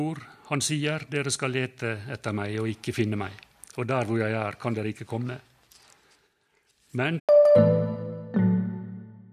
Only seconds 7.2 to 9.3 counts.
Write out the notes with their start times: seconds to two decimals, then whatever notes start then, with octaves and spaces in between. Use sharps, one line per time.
7.29 D5
7.45 D5
7.55 A2 E3 A3 B4
8.34 A2 F#3 A3